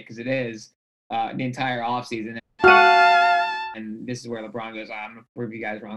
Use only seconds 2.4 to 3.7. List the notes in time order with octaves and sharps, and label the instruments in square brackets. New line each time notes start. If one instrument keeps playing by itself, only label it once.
[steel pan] F#4 F#5 [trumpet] F5 [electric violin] A5 [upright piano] F6 D#7